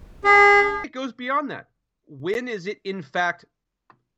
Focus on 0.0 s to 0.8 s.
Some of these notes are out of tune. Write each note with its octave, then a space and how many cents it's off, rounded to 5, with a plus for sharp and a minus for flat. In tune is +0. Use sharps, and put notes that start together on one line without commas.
D4 -45 G#4 -35